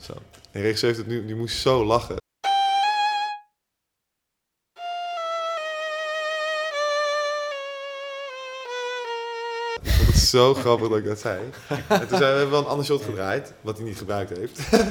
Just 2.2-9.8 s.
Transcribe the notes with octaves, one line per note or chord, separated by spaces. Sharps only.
G5
G#5
F5
E5
D#5
D5
C#5
C5
B4
A#4